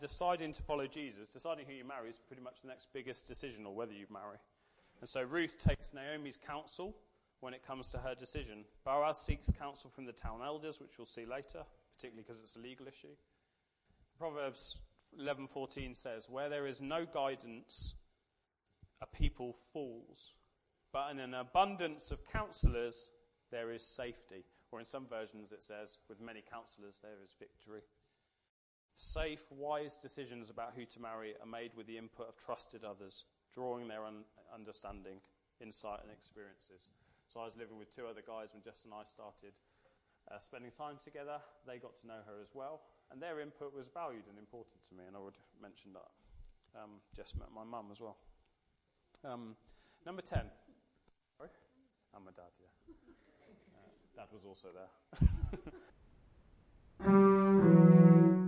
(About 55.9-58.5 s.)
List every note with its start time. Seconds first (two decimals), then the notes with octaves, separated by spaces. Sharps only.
57.01 G3
57.59 E3 F#3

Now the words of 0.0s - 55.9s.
deciding to follow Jesus, deciding who you marry is pretty much the next biggest decision or whether you marry. And so Ruth takes Naomi's counsel when it comes to her decision. Boaz seeks counsel from the town elders, which we'll see later, particularly because it's a legal issue. Proverbs 11:14 says, "Where there is no guidance, a people falls, but in an abundance of counselors there is safety." Or in some versions it says, "With many counselors there is victory." Safe, wise decisions about who to marry are made with the input of trusted others, drawing their un- understanding, insight, and experiences. So I was living with two other guys when Jess and I started uh, spending time together. They got to know her as well, and their input was valued and important to me, and I would mention that. Um, Jess met my mum as well. Um, number 10. Sorry? And my dad, yeah. Uh, dad was also there.